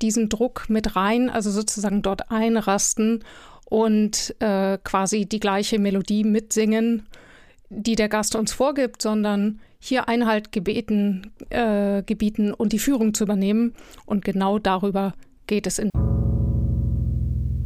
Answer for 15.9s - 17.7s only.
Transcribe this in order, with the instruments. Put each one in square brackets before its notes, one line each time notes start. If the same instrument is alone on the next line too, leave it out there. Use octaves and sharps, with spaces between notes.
[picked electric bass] B1 E2 A2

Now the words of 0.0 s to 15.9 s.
diesen Druck mit rein, also sozusagen dort einrasten und äh, quasi die gleiche Melodie mitsingen, die der Gast uns vorgibt, sondern hier Einhalt gebeten, äh, gebieten und die Führung zu übernehmen. Und genau darüber geht es in